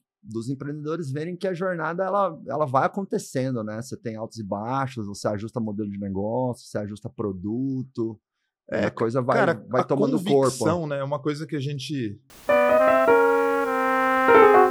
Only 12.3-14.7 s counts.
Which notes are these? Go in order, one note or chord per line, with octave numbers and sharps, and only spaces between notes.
B3 D5
D#5
C4
E5
C#4 A#4
C4
A#4
A4
G#4
F#4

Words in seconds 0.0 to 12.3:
dos empreendedores verem que a jornada ela, ela vai acontecendo, né? Você tem altos e baixos, você ajusta modelo de negócio, você ajusta produto, é, a coisa vai, Cara, vai a tomando corpo. convicção, né, é uma coisa que a gente...